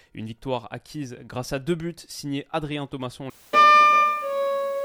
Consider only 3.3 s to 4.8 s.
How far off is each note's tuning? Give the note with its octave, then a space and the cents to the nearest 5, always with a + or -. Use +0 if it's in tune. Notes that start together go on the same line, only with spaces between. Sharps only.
D5 +30
C#5 +0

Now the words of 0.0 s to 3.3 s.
Une victoire acquise grâce à deux buts signés Adrien Thomasson.